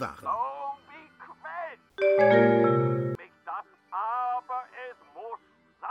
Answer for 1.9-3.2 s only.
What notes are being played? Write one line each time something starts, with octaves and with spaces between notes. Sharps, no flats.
G4 D5
A#2 G#3 C#5 G#6
A#3 F4 G4 A#4 A#6
C3